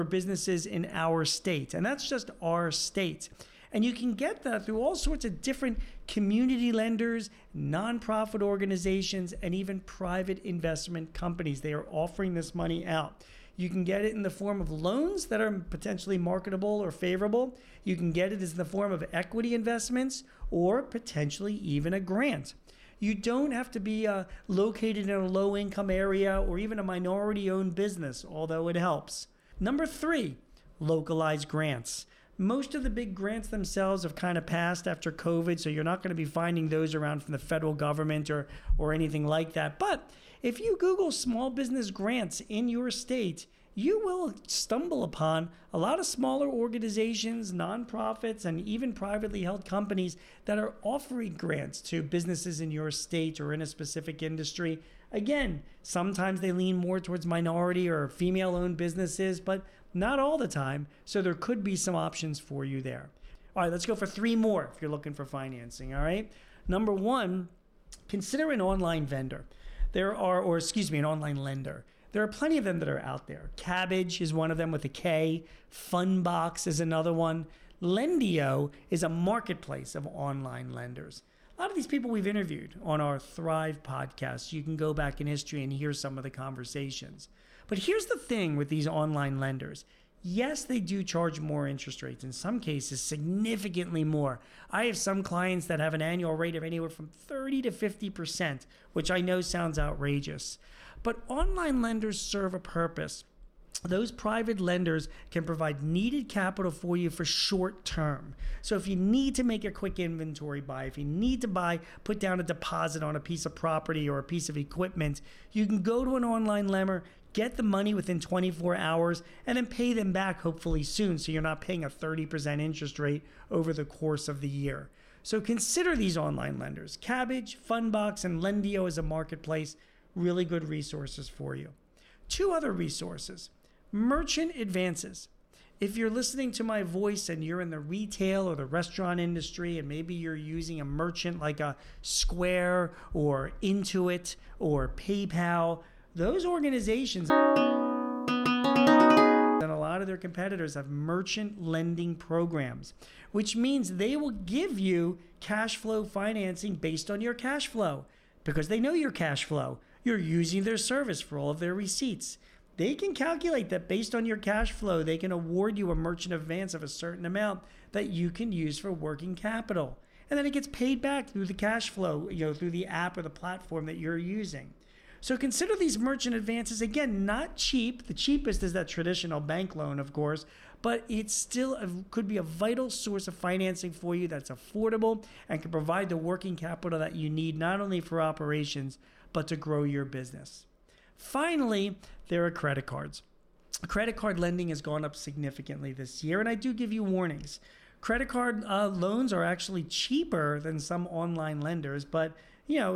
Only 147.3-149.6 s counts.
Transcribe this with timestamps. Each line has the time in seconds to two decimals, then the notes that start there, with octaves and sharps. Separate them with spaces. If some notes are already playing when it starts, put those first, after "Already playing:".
Already playing: C#4 D#4 F#4
147.56 B3
148.28 B3
148.46 B3
148.64 C#4
148.76 B3
148.87 D#4
149.00 F#4
149.10 B4
149.17 G#4